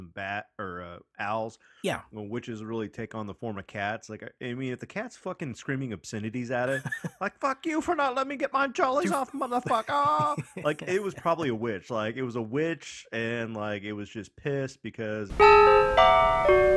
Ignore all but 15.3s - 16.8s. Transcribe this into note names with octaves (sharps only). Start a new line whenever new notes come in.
G#4 G#5 A5 E6
C5
E5 F#5 A#5 D6
F#4 D5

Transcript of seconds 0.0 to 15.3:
and bat or uh, owls Yeah. well witches really take on the form of cats like i I mean if the cat's fucking screaming obscenities at it like fuck you for not letting me get my jollies off motherfucker like it was probably a witch like it was a witch and like it was just pissed because